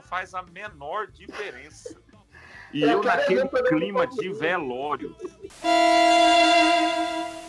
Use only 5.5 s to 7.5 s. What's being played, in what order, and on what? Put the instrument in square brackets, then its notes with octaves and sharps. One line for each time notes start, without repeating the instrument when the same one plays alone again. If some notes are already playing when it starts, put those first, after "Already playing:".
[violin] E4 F5